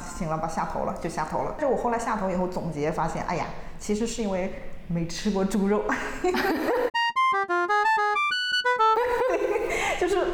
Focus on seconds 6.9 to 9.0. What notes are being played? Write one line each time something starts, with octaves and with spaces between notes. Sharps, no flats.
A#5
C6
G4
F4
G#4
A5
G#4
D6
F#6
F#6
B4
A4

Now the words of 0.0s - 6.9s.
行了吧，下头了，就下头了。但是我后来下头以后总结发现，哎呀，其实是因为没吃过猪肉。